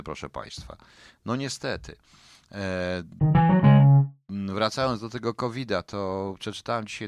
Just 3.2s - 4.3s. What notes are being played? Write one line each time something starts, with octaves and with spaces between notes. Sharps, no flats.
D#3
E3
F#3
C#3 G#3